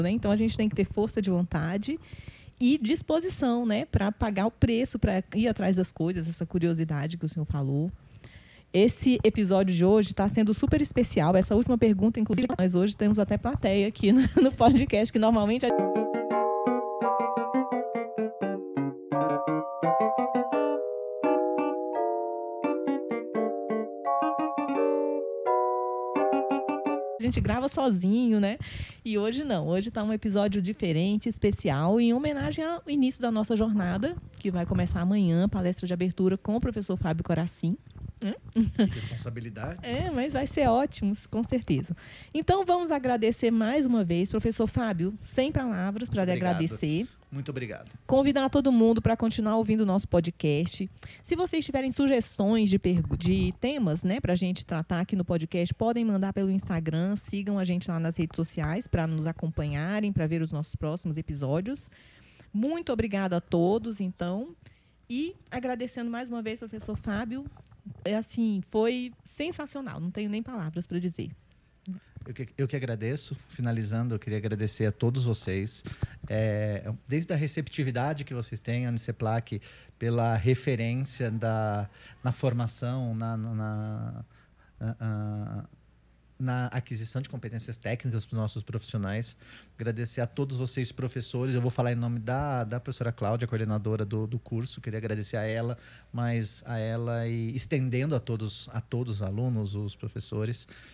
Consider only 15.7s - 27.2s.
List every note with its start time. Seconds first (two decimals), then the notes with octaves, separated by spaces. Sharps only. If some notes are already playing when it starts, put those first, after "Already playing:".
Already playing: D4 F#4 A#4 D#5 G#5
15.79 G3
15.96 A3
16.14 A#3
16.31 A#3 G4 A#4 D#5 G#5 C6
16.67 B3
17.01 A#3 B4 D5 G5 B5 D6
17.20 A#3
17.37 A#3
17.54 C4
17.72 B3 A4 C5 F5
17.95 A#3
18.18 A3
18.42 G3 D4 F#4 A#4
18.77 C#3
19.12 D3 C#5 F5 A#5 D6
19.21 D#3
19.29 D3
19.47 D#3
19.83 E3 C5 E5 G5 C6
20.00 A3
20.18 B3
20.35 B3
20.52 D4 G#4 B4 D#5
21.24 D4 D#4 F#4 B4 D#5 G#5
21.58 D4
21.93 F4 A4 D5 F5 A#5
22.64 D4 D#4 F#4 B4 D5
22.87 C#4
23.11 A#3
23.34 A3 D4 G4 A#4 D5 F5
23.70 A3
24.05 C#5 F5 G#5 C#6
24.22 D#4
24.39 D#4
24.58 D4
24.68 C#4
24.75 D4 G4 A#4 C#5
25.45 F#4 B4 D#5 F#5 B5
26.15 D4 G4 C5 D#5 G5
26.33 C#4
26.51 C#4
26.69 D4
26.85 D4 G#4 C#5 F#5